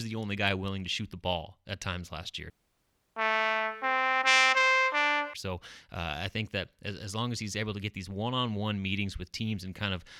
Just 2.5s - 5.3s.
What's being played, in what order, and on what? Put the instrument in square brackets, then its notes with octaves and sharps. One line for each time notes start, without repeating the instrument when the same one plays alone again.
[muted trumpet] A3
C4
C4
C5
D4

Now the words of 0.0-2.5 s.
the only guy willing to shoot the ball at times last year.